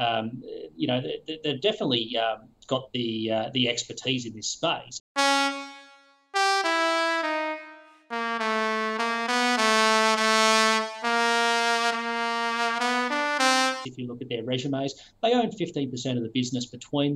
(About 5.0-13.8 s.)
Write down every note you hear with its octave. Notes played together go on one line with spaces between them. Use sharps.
C#4
G4
E4
D#4
A#3
A3
A#3
B3
A3
A3
A#3
A#3
B3
D4
C4